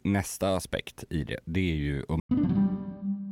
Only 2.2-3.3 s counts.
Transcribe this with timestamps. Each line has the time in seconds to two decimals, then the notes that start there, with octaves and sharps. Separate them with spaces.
2.31 B3
2.37 D4
2.43 F3
2.49 F#3
2.55 G3